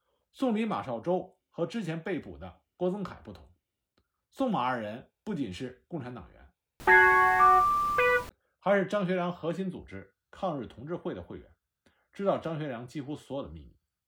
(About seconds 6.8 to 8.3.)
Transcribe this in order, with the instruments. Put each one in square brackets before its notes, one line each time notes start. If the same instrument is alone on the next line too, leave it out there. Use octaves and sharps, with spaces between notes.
[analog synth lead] F#4 [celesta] A5 G#6 C7
[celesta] D6
[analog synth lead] B4